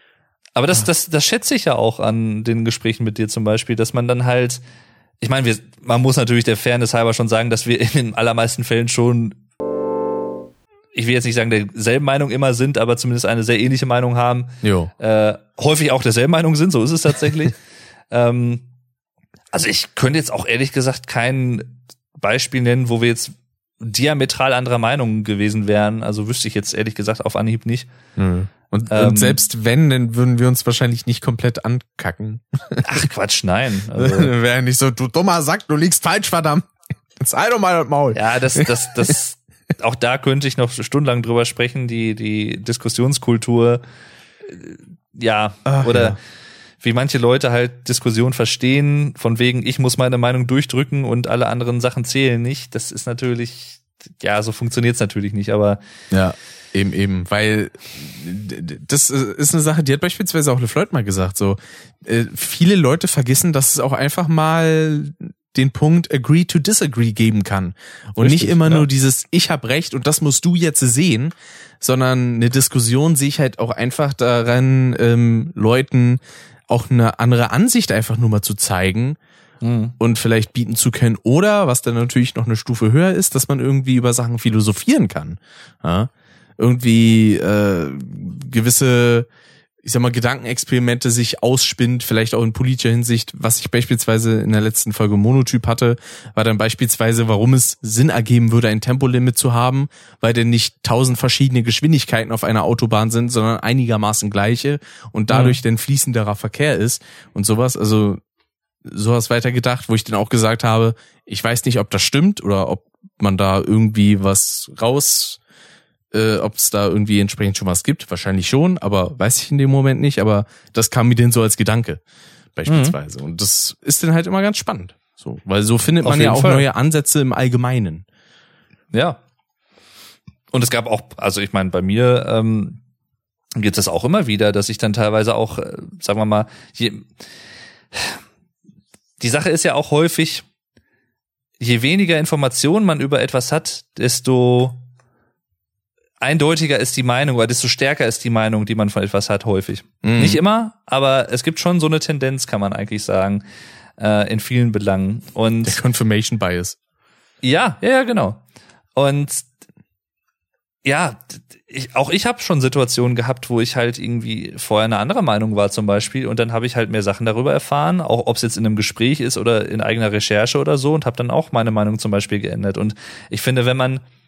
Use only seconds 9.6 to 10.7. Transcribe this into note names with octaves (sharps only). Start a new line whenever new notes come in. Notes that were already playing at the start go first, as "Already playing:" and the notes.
Already playing: B2 G3 D4 A4 C5